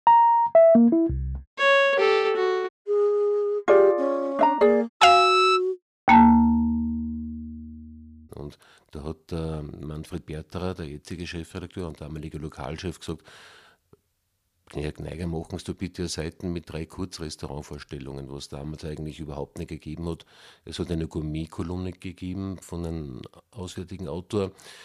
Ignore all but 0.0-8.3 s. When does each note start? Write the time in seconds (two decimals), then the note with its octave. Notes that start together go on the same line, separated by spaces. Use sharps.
0.07 A#5
0.55 E5
0.75 A#3
0.92 E4
1.09 C2
1.58 C#5
1.97 G4 A4
2.36 F#4
2.87 G#4
3.68 F4 G4 G#4 D5
3.97 C#4
4.39 D4 E5 A#5
4.61 A#3 G#4 D5
5.02 F#4 F5 G#5 E6
6.08 D#2 A#3 A5